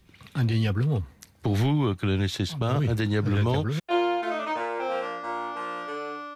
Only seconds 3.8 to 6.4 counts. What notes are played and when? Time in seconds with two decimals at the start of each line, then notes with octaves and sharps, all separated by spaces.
3.89 A#2 F4
4.22 A3 F4
4.30 D#4
4.39 D4
4.46 D#4
4.55 A#2
4.77 C4
4.88 F3 A#3
5.00 D4
5.22 A#2
5.54 F3 A#3
5.87 D3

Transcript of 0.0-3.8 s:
Indéniablement. Pour vous, euh, colonel Sesma, ah indéniablement,